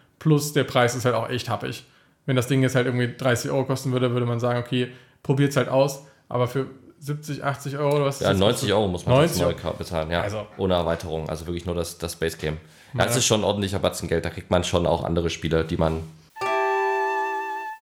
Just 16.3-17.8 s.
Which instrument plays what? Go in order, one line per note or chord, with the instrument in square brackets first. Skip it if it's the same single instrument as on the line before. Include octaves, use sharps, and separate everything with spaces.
[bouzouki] E4 G4 [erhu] A5